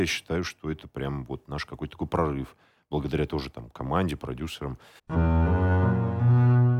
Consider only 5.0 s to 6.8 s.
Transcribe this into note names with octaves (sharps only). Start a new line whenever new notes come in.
E2
F#2
A#2
B2